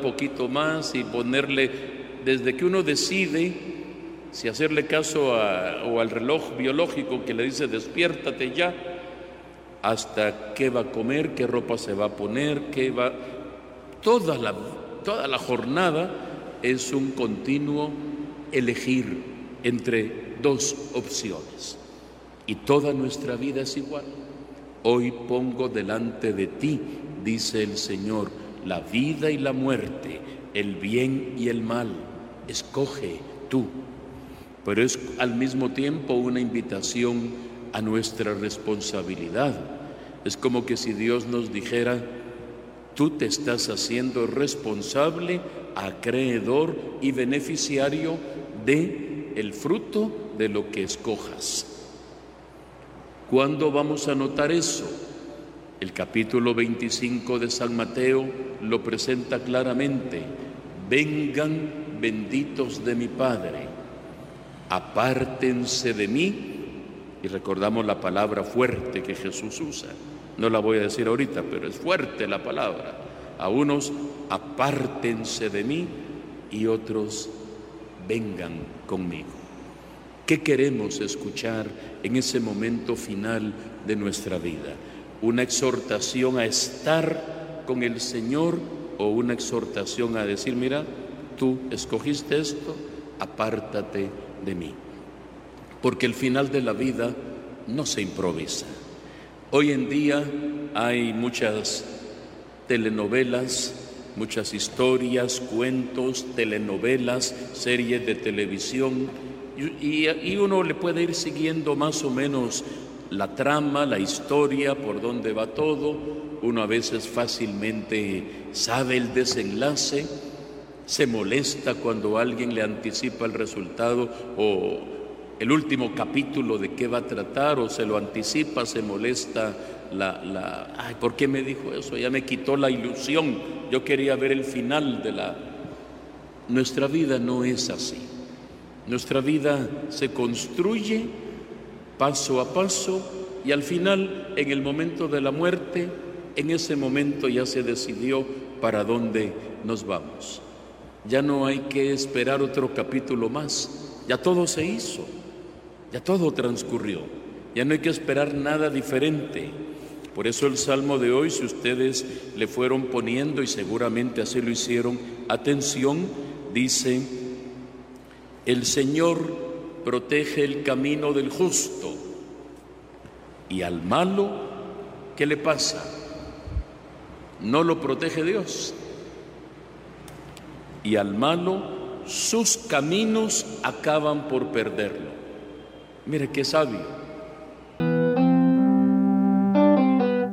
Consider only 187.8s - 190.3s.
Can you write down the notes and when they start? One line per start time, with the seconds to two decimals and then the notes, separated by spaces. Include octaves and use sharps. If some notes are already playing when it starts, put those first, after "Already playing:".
Already playing: E3 B3
188.16 F3 C4
188.62 G3
189.55 D4
189.77 C4
190.00 B3